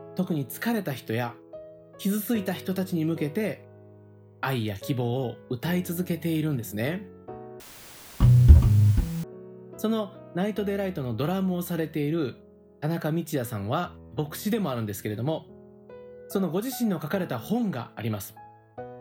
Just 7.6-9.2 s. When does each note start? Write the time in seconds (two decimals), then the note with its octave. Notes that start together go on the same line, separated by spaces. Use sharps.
8.20 F#2 B2
8.48 D#2 A#2
8.62 G#2 C3
8.97 E3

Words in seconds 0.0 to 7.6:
特に疲れた人や傷ついた人たちに向けて愛や希望を歌い続けているんですね。